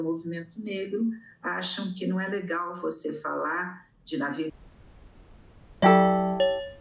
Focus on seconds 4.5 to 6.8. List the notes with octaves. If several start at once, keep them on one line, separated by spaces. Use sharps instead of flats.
F#3 E4 G4 A4 D5
C#5